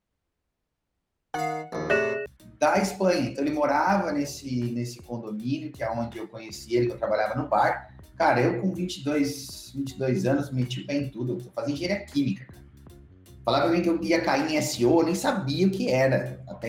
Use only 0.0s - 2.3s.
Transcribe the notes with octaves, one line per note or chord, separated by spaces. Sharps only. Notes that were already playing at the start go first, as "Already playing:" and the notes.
D#3 F5 F#5
A#1 D#2
A2 C3 G#4 D5 E5 F#6 A#6 E7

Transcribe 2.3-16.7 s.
da Espanha. Então ele morava nesse, nesse condomínio, que é onde eu conheci ele, que eu trabalhava no bar. Cara, eu com 22, 22 anos meti o pé em tudo. Eu fazia engenharia química, cara. Falava bem que eu ia cair em SEO, eu nem sabia o que era até